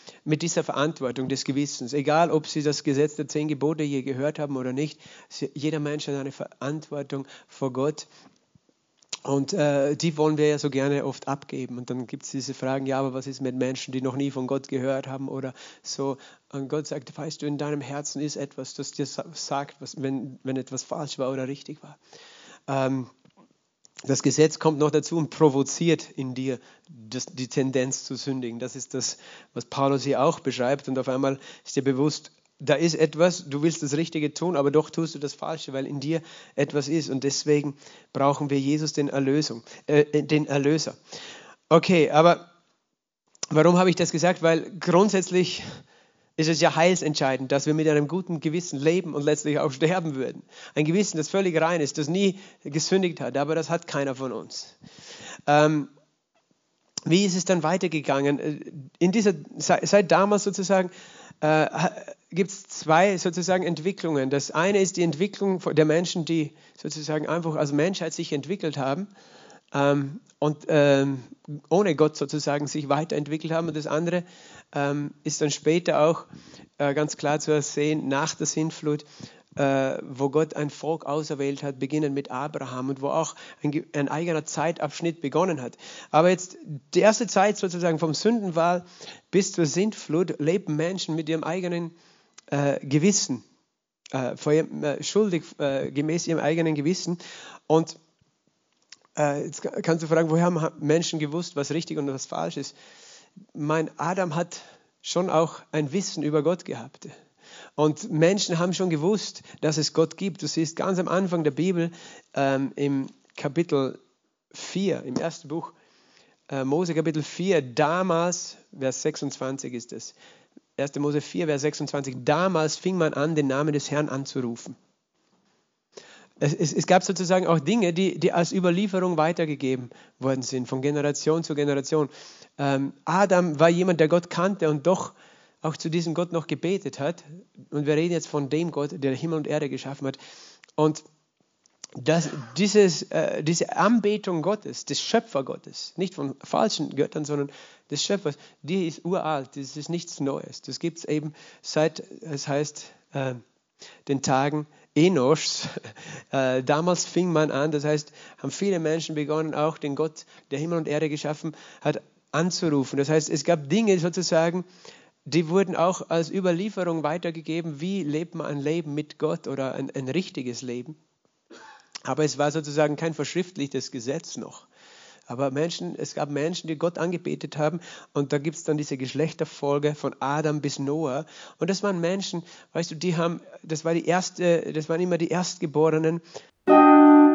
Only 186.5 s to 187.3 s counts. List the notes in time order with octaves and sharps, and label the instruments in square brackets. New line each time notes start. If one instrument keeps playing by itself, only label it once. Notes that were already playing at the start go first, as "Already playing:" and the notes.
[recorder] D4 [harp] F#4 D#5 G5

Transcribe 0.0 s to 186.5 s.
mit dieser Verantwortung des Gewissens. Egal, ob sie das Gesetz der zehn Gebote je gehört haben oder nicht, jeder Mensch hat eine Verantwortung vor Gott und äh, die wollen wir ja so gerne oft abgeben. Und dann gibt es diese Fragen, ja, aber was ist mit Menschen, die noch nie von Gott gehört haben oder so. Und Gott sagt, weißt du, in deinem Herzen ist etwas, das dir sagt, was, wenn, wenn etwas falsch war oder richtig war. Ähm, das Gesetz kommt noch dazu und provoziert in dir das, die Tendenz zu sündigen. Das ist das, was Paulus hier auch beschreibt. Und auf einmal ist dir bewusst, da ist etwas, du willst das Richtige tun, aber doch tust du das Falsche, weil in dir etwas ist. Und deswegen brauchen wir Jesus, den, Erlösung, äh, den Erlöser. Okay, aber warum habe ich das gesagt? Weil grundsätzlich ist es ja heilsentscheidend, dass wir mit einem guten Gewissen leben und letztlich auch sterben würden. Ein Gewissen, das völlig rein ist, das nie gesündigt hat, aber das hat keiner von uns. Ähm, wie ist es dann weitergegangen? In dieser, seit damals sozusagen äh, gibt es zwei sozusagen Entwicklungen. Das eine ist die Entwicklung der Menschen, die sozusagen einfach als Menschheit sich entwickelt haben ähm, und ähm, ohne Gott sozusagen sich weiterentwickelt haben. Und das andere ähm, ist dann später auch äh, ganz klar zu sehen nach der Sintflut, äh, wo Gott ein Volk auserwählt hat, beginnen mit Abraham und wo auch ein, ein, eigener Zeitabschnitt begonnen hat. Aber jetzt die erste Zeit sozusagen vom Sündenwahl bis zur Sintflut leben Menschen mit ihrem eigenen äh, Gewissen, äh, ihrem, äh, schuldig äh, gemäß ihrem eigenen Gewissen. Und äh, jetzt kannst du fragen, woher haben Menschen gewusst, was richtig und was falsch ist? Mein Adam hat schon auch ein Wissen über Gott gehabt. Und Menschen haben schon gewusst, dass es Gott gibt. Du siehst ganz am Anfang der Bibel ähm, im Kapitel 4, im ersten Buch äh, Mose Kapitel 4, damals, Vers 26 ist es, 1. Mose 4, Vers 26, damals fing man an, den Namen des Herrn anzurufen. Es, es, es, gab sozusagen auch Dinge, die, die, als Überlieferung weitergegeben worden sind, von Generation zu Generation. Ähm, Adam war jemand, der Gott kannte und doch auch zu diesem Gott noch gebetet hat. Und wir reden jetzt von dem Gott, der Himmel und Erde geschaffen hat. Und das, dieses, äh, diese Anbetung Gottes, des Schöpfergottes, nicht von falschen Göttern, sondern des Schöpfers, die ist uralt, das ist nichts Neues. Das gibt es eben seit, es heißt, äh, den Tagen Enoschs. Äh, damals fing man an, das heißt, haben viele Menschen begonnen, auch den Gott, der Himmel und Erde geschaffen hat, anzurufen. Das heißt, es gab Dinge sozusagen, die wurden auch als Überlieferung weitergegeben, wie lebt man ein Leben mit Gott oder ein, ein richtiges Leben. Aber es war sozusagen kein verschriftlichtes Gesetz noch. Aber Menschen, es gab Menschen, die Gott angebetet haben und da gibt es dann diese Geschlechterfolge von Adam bis Noah. Und das waren Menschen, weißt du, die haben, das war die erste, das waren immer die Erstgeborenen